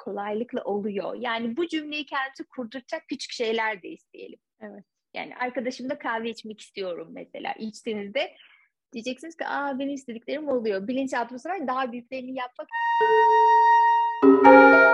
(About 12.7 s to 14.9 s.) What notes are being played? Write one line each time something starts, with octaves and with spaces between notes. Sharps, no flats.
A#5
A4
C#4 G4 G#4
A#4 C5 G#5 A#5
E5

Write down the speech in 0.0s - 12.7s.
kolaylıkla oluyor. Yani bu cümleyi kendisi kurduracak küçük şeyler de isteyelim. Evet. Yani arkadaşımla kahve içmek istiyorum mesela. İçtiğinizde Diyeceksiniz ki aa benim istediklerim oluyor. Bilinçaltı bu sefer daha büyüklerini yapmak